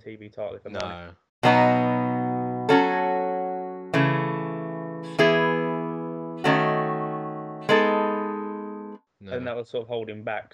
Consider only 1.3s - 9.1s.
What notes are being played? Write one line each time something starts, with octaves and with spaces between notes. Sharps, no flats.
B2 F#3 B3 D#4 F#4
F#3 C#4 F#4 A4
C#3 E3 A3
E3 B3 E4 G#4
D#3 A3 C#4 F#4
G#3 B3 D#4 A4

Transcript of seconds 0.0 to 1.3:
TV title if I'm honest.